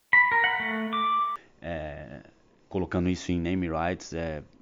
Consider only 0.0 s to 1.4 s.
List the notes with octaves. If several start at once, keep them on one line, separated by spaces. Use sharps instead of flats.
B5
A#4
F#5
A3
D6